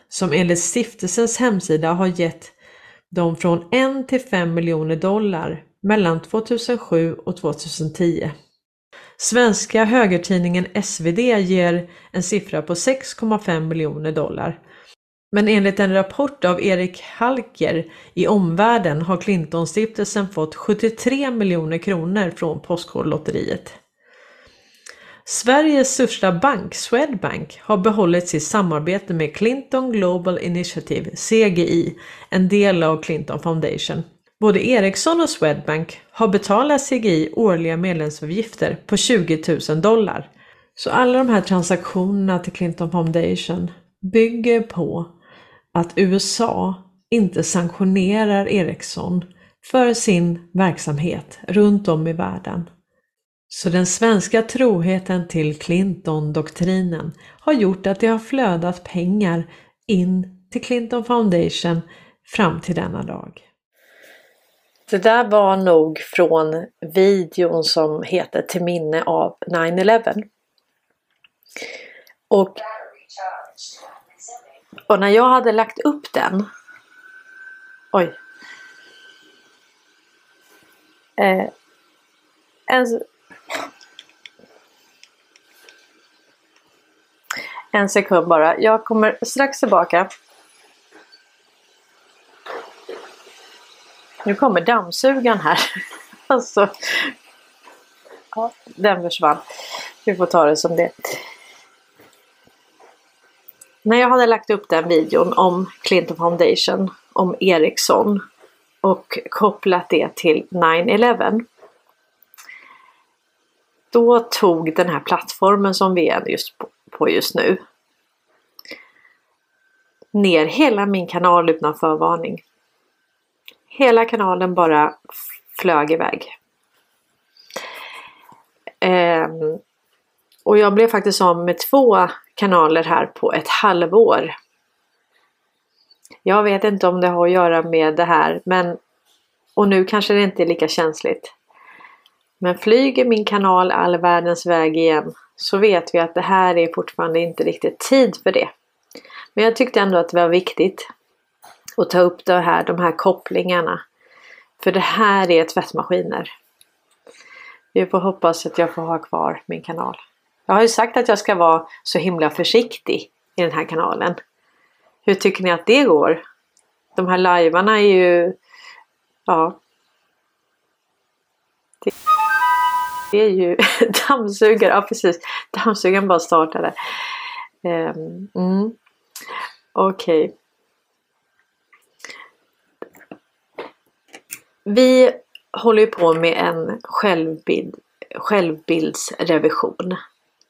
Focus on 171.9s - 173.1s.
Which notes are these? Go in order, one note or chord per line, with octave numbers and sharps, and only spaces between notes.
D#6
A5
G6
B5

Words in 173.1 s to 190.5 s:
är ju dammsugare, ja precis. Dammsugaren bara startade. Um, mm. Okej. Okay. Vi håller ju på med en självbild, självbildsrevision.